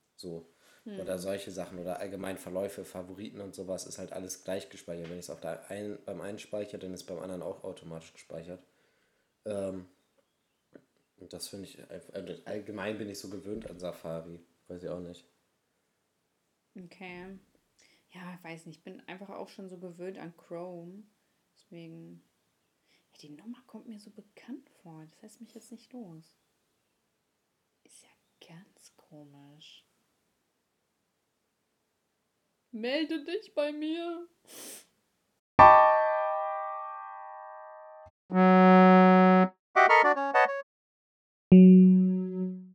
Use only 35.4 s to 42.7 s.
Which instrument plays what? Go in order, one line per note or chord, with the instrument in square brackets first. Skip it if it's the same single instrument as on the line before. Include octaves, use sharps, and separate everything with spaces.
[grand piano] D#5 G5 A5 B5 C#6 D6
[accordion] F#3
[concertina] F#4 G4 D#5 E5 F#5 D6
A4 A#4 D#5 B5 C#6 F6
D4 F#4 D5
C#4 C#5
B4 C#5 D#5 F#5 A5
C#5
[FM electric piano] F#3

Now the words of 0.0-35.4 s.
So. Hm. Oder solche Sachen oder allgemein Verläufe, Favoriten und sowas ist halt alles gleich gespeichert. Wenn ich es auf der einen, beim einen speichere, dann ist beim anderen auch automatisch gespeichert. Ähm, und das finde ich, also allgemein bin ich so gewöhnt an Safari. Weiß ich auch nicht. Okay. Ja, ich weiß nicht. Ich bin einfach auch schon so gewöhnt an Chrome. Deswegen. Ja, die Nummer kommt mir so bekannt vor. Das lässt mich jetzt nicht los. Ist ja Ganz komisch. Melde dich bei mir.